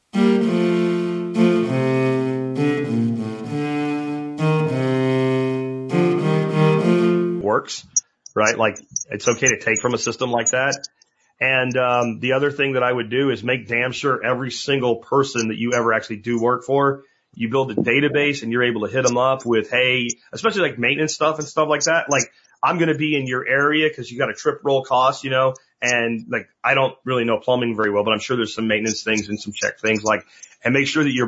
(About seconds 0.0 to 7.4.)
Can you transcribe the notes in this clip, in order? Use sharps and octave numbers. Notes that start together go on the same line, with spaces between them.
G3 A#3
F3 A3
F3 A3
C3
D3
A#2
A2
D3
D#3
C3
D3 F3
D#3 G3
D#3 G3
F3 A3